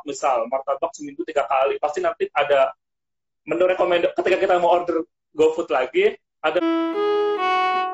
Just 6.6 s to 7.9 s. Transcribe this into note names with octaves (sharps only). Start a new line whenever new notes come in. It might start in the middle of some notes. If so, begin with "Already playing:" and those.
Already playing: E4
G#4
F#4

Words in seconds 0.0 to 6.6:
misal, martabak seminggu tiga kali, pasti nanti ada menu rekomendasi. Ketika kita mau order GoFood lagi, ada